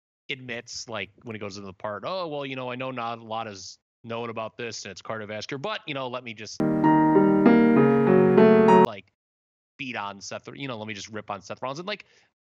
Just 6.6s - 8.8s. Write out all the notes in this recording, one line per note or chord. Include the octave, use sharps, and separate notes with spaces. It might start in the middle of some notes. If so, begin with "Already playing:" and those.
Already playing: D#3 G3 A#3
D#3 A#5
G3
A#3
C#3
F#3
A3
F#3 A#5